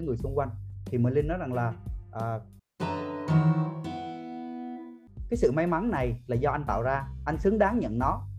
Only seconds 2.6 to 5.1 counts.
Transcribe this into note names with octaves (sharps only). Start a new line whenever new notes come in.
F#2 D3 B4 D#5 E5 A#5
D#3 E3 F#3 E4 C5
B3 E4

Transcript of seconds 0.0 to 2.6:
người xung quanh. Thì Merlin nói rằng là à,